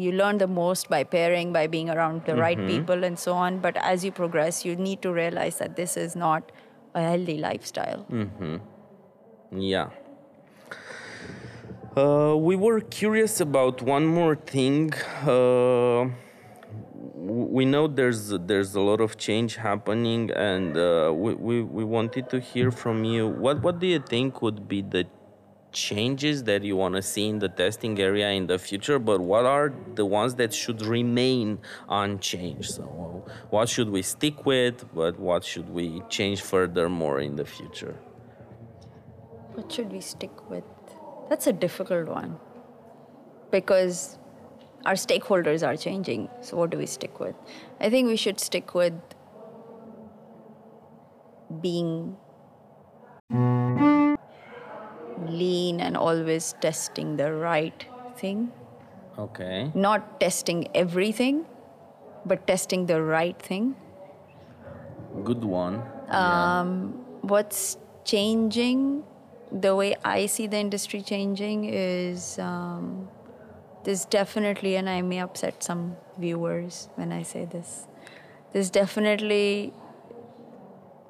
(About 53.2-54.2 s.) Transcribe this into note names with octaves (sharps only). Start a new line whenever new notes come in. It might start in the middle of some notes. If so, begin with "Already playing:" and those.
B2
D4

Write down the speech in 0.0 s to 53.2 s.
You learn the most by pairing, by being around the right Mm-hmm. people, and so on. But as you progress, you need to realize that this is not a healthy lifestyle. Mm-hmm. Yeah. Uh, we were curious about one more thing. Uh, we know there's there's a lot of change happening, and uh, we, we we wanted to hear from you. What what do you think would be the changes that you want to see in the testing area in the future? But what are the ones that should remain unchanged? So, what should we stick with? But what should we change furthermore in the future? What should we stick with? That's a difficult one because our stakeholders are changing. So, what do we stick with? I think we should stick with being